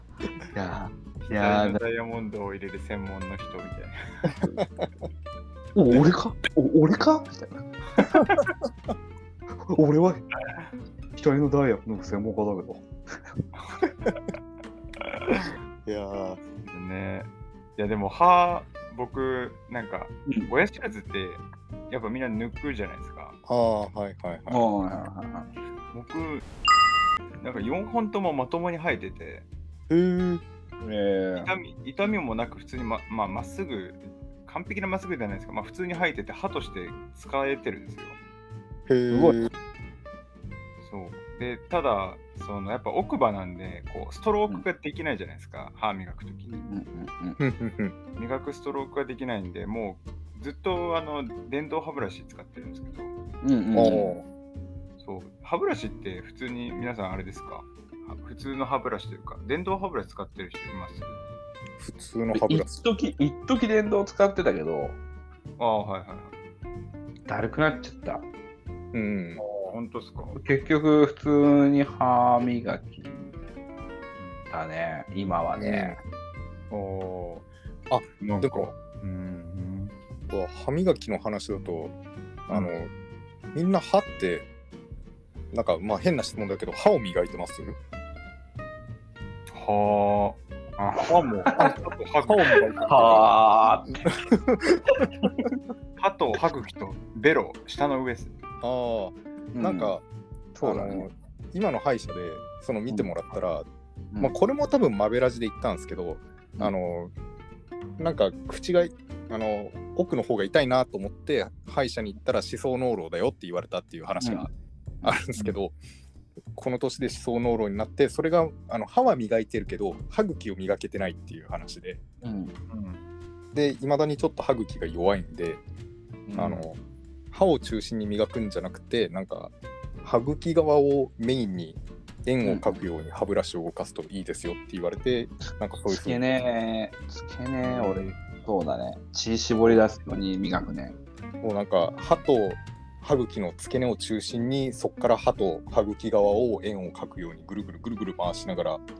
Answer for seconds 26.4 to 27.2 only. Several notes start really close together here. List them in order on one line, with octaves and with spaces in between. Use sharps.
F7 D#6 B6